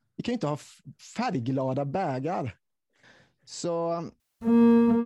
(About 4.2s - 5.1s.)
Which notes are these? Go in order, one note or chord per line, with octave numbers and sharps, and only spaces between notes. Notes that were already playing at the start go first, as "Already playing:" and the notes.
A#3